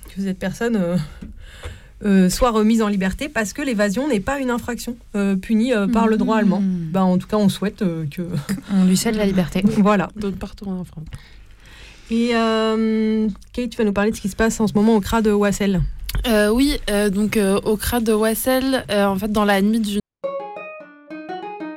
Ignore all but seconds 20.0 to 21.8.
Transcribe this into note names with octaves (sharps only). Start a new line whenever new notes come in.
C#5
G#4
D#5
D4
D#4
F#4
G#4
D#4